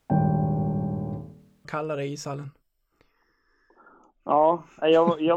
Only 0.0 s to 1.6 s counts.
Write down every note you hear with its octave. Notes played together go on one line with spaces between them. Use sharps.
D#1 G#1 G2 G5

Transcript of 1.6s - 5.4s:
kallare i ishallen. Ja, jag, jag